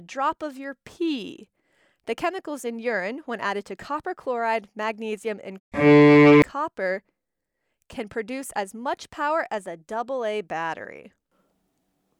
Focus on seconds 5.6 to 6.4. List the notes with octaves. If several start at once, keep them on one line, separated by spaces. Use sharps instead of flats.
D3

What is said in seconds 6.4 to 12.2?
copper, can produce as much power as a AA battery.